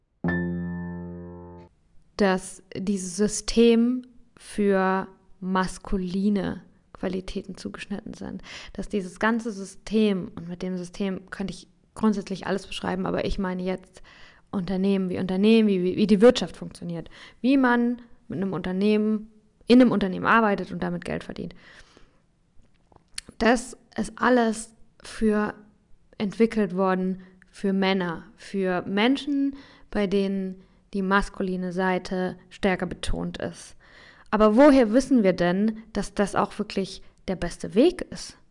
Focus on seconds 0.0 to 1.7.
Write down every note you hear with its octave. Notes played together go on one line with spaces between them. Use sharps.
F2 A6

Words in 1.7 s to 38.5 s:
dass dieses System für maskuline Qualitäten zugeschnitten sind. Dass dieses ganze System, und mit dem System könnte ich grundsätzlich alles beschreiben, aber ich meine jetzt Unternehmen, wie Unternehmen, wie, wie die Wirtschaft funktioniert, wie man mit einem Unternehmen, in einem Unternehmen arbeitet und damit Geld verdient. Das ist alles für entwickelt worden für Männer, für Menschen, bei denen die maskuline Seite stärker betont ist. Aber woher wissen wir denn, dass das auch wirklich der beste Weg ist?